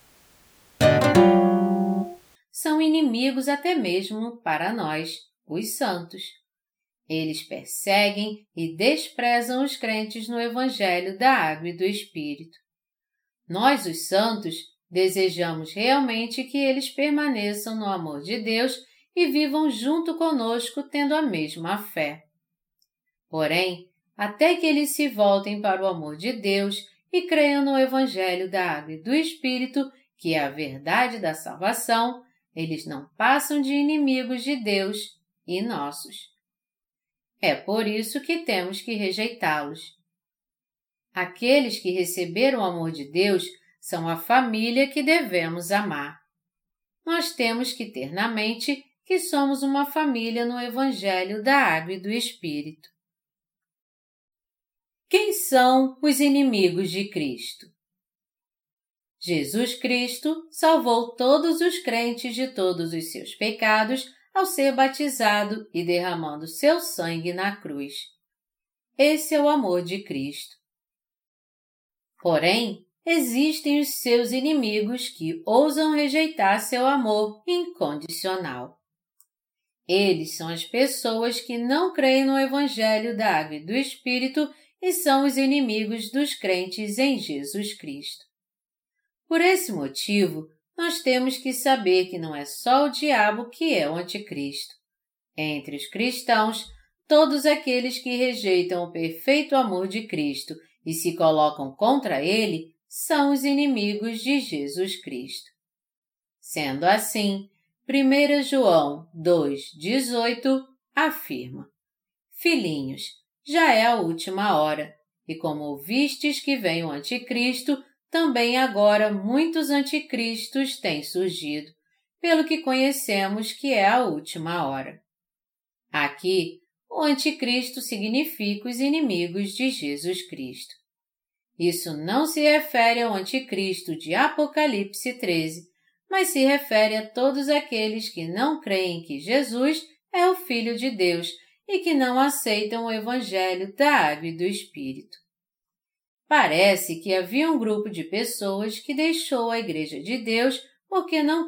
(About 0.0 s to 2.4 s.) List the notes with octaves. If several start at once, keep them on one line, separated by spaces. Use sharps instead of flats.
G#2 B2 D3 D5 D#5
C4 D4
F#3 G3 F4 G4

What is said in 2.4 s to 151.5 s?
são inimigos até mesmo para nós, os santos. Eles perseguem e desprezam os crentes no Evangelho da Água e do Espírito. Nós, os santos, desejamos realmente que eles permaneçam no amor de Deus e vivam junto conosco tendo a mesma fé. Porém, até que eles se voltem para o amor de Deus e creiam no Evangelho da Água e do Espírito, que é a verdade da salvação, eles não passam de inimigos de Deus e nossos. É por isso que temos que rejeitá-los. Aqueles que receberam o amor de Deus são a família que devemos amar. Nós temos que ter na mente que somos uma família no Evangelho da Água e do Espírito. Quem são os inimigos de Cristo? Jesus Cristo salvou todos os crentes de todos os seus pecados ao ser batizado e derramando seu sangue na cruz. Esse é o amor de Cristo. Porém, existem os seus inimigos que ousam rejeitar seu amor incondicional. Eles são as pessoas que não creem no Evangelho da Água e do Espírito e são os inimigos dos crentes em Jesus Cristo. Por esse motivo, nós temos que saber que não é só o diabo que é o anticristo. Entre os cristãos, todos aqueles que rejeitam o perfeito amor de Cristo e se colocam contra ele são os inimigos de Jesus Cristo. Sendo assim, 1 João 2,18 afirma: Filhinhos, já é a última hora, e como ouvistes que vem o Anticristo, também agora muitos anticristos têm surgido, pelo que conhecemos que é a última hora. Aqui, o Anticristo significa os inimigos de Jesus Cristo. Isso não se refere ao Anticristo de Apocalipse 13, mas se refere a todos aqueles que não creem que Jesus é o Filho de Deus e que não aceitam o Evangelho da Água e do Espírito. Parece que havia um grupo de pessoas que deixou a Igreja de Deus porque não